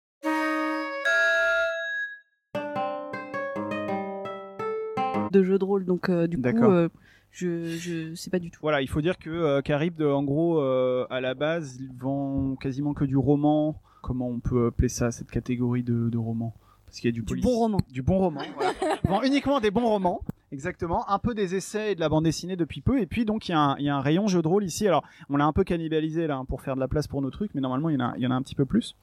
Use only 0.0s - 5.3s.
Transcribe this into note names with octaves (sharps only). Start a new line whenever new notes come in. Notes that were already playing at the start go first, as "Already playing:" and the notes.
D#4 C#5
E5 F6 G#6
D4
C4
C5
C#5
G#2
D#5
G3
E5
A4
C4
G#2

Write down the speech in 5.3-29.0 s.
de jeux de rôle. Donc euh, du coup, je je sais pas du tout. Voilà, il faut dire que Carib, en gros, à la base, ils vendent quasiment que du roman. Comment on peut appeler ça, cette catégorie de, de romans? Parce qu'il y a du, bon roman. Du bon roman. Voilà. Ils vendent uniquement des bons romans. Exactement, un peu des essais et de la bande dessinée depuis peu, et puis donc il y, a un- rayon jeu de rôle ici. Alors on l'a un peu cannibalisé là hein, pour faire de la place pour nos trucs, mais normalement il y en a, un petit peu plus.